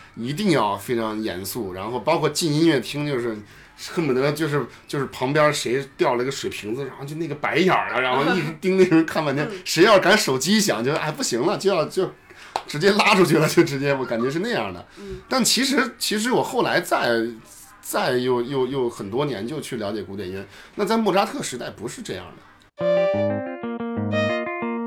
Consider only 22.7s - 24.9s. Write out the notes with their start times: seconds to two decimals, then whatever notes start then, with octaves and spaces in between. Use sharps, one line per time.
22.80 F3 D5
22.97 G4
23.14 G#2
23.30 C4
23.46 F4
23.63 A#3
23.80 A#3
23.97 G#2
24.13 A#3 D#5
24.29 F4
24.46 F4
24.62 A#3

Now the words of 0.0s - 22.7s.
一定要非常严肃，然后包括进音乐厅就是。恨不得就是就是旁边谁掉了个水瓶子，然后就那个白眼儿啊，然后一直盯那人看半天。谁要敢手机一响，就哎不行了，就要就直接拉出去了，就直接我感觉是那样的。但其实其实我后来再再又又又很多年就去了解古典音乐，那在莫扎特时代不是这样的，